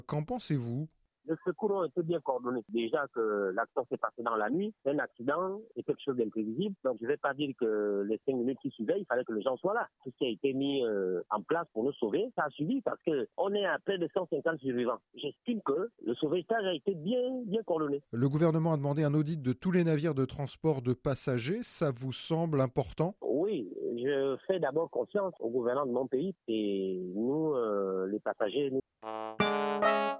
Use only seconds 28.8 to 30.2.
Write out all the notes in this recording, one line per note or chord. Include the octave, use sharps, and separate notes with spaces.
A2
D3 G#3 D6
C#4 D#5 E5